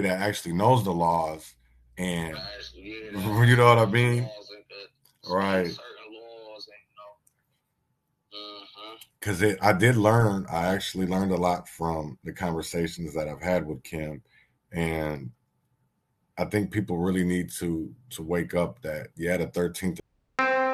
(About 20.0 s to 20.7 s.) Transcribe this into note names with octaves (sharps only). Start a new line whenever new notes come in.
C4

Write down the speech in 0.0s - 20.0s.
that actually knows the laws and you know what i mean? right. because mm-hmm. it i did learn i actually learned a lot from the conversations that i've had with kim and I think people really need to to wake up that yeah, the Thirteenth